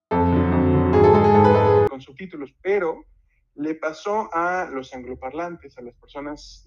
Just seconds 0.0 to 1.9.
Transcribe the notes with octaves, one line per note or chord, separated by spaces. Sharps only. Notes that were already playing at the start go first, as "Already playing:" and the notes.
F2 A4
D3 F#3
F2
D3 F#3
G#2 G#4
A4
G#3 A4
G#4
G#2 A4
B4
G#3 A4
G#4